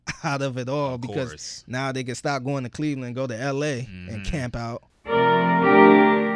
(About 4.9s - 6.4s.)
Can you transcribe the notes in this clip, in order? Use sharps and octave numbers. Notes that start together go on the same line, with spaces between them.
C3 F3 A3 A#4 D5
D3 A3 D4 G4 A#4